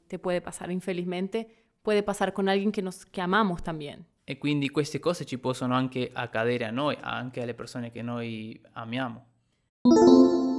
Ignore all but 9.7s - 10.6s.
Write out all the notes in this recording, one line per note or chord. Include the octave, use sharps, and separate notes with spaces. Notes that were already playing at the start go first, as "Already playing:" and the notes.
B3
E4
A4
F4
C4